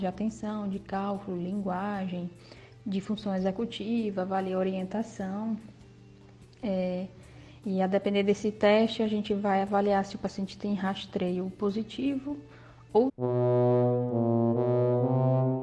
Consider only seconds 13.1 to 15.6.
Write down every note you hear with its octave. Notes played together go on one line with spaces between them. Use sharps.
B2
A#2
B2
C3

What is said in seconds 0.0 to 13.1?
de atenção, de cálculo, linguagem, de função executiva, avalia orientação. É, e a depender desse teste, a gente vai avaliar se o paciente tem rastreio positivo ou